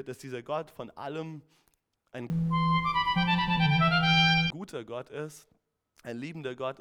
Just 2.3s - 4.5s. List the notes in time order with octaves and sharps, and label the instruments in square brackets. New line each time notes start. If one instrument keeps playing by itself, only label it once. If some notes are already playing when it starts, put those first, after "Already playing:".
Already playing: [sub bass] E3
[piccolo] C6
D6
B5
B5
[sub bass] F3 [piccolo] G5
[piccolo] A5
B5
[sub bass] F3 [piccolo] A5
[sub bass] E3 [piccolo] G5
[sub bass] D3
[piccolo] G5
[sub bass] E3
[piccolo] E5
F5
G5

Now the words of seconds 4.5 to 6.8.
guter Gott ist, ein liebender Gott